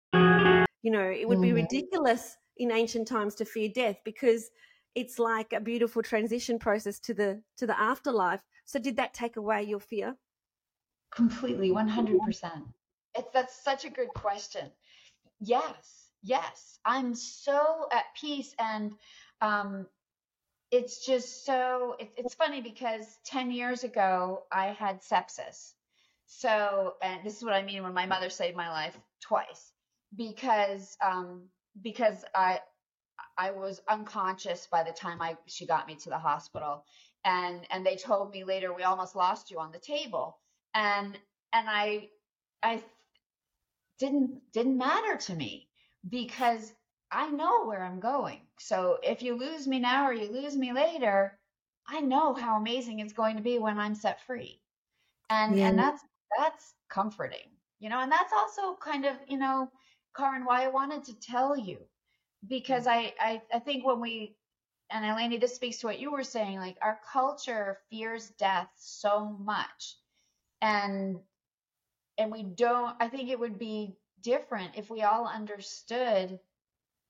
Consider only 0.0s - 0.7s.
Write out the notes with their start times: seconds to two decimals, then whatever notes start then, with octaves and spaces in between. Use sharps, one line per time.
0.14 F3 F#4 G#4
0.39 G4
0.45 A3 F#4 G#4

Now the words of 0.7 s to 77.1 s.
You know, it would be Mhm. ridiculous in ancient times to fear death because it's like a beautiful transition process to the to the afterlife. So did that take away your fear? Completely, 100%. It's that's such a good question. Yes, yes. I'm so at peace and um it's just so it, it's funny because 10 years ago I had sepsis. So, and this is what I mean when my mother saved my life twice because um because I I was unconscious by the time I she got me to the hospital and and they told me later we almost lost you on the table and and I I didn't didn't matter to me because I know where I'm going. So if you lose me now or you lose me later, I know how amazing it's going to be when I'm set free. And Yeah. and that's that's comforting. You know, and that's also kind of, you know, Caryn, why I wanted to tell you. Because I I, I think when we and Eleni, this speaks to what you were saying, like our culture fears death so much. And and we don't I think it would be different if we all understood